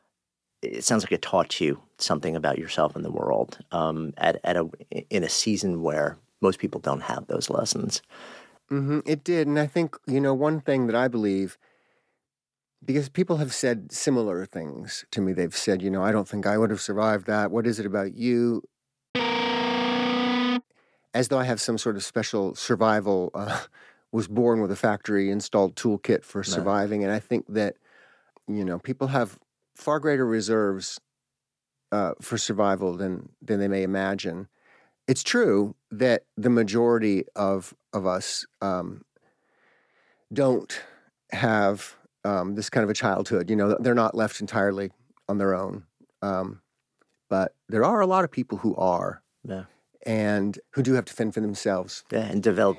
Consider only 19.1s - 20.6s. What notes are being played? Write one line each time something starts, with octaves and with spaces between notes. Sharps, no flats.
B3 A#4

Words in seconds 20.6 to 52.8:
As though I have some sort of special survival, uh, was born with a factory installed toolkit for surviving. And I think that, you know, people have far greater reserves uh, for survival than, than they may imagine. It's true that the majority of, of us, um, don't have um, this kind of a childhood. You know, they're not left entirely on their own. Um, but there are a lot of people who are Yeah, and who do have to fend for themselves. yeah, and develop.